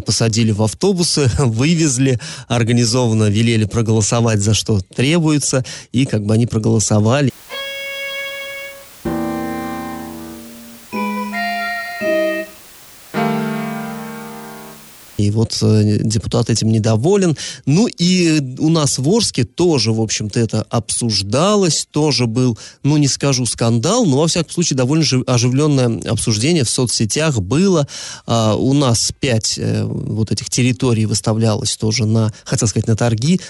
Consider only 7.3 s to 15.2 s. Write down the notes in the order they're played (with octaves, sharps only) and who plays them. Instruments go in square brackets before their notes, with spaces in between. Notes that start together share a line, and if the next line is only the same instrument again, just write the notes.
[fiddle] C#5
[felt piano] E2 [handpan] A#3 D5 [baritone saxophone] C4
[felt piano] G#3 [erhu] B4 [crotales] D7 D#7
[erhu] F5 [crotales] A#6 C7
[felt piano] G3 E4 [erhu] D#5 [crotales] E7
[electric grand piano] D#3 G3 A3 F5